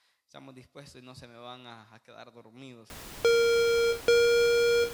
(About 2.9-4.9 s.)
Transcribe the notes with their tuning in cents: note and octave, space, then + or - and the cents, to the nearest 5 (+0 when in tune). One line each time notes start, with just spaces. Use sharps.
A#4 +0
A#4 +20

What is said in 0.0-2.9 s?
estamos dispuestos y no se me van a, quedar dormidos.